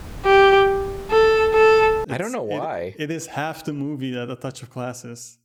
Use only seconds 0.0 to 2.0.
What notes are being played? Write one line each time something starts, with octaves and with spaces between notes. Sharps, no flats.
G4
A4
A4